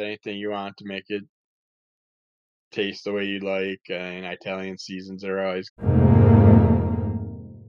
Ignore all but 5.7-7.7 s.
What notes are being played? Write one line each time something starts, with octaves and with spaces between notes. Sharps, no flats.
F2 G#2 C3 A3 A#3